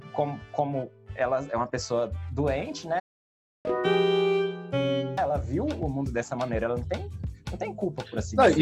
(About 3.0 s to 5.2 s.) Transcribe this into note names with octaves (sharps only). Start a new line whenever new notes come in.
F#4 B4 D#5
F3 G4 G#4
C3 C#4